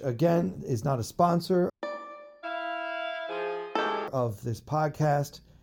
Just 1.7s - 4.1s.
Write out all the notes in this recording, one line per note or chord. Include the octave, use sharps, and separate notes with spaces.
D5
E4 F5
F3 G#4
F#2 E3 G#3 G4 A4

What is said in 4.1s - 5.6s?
of this podcast.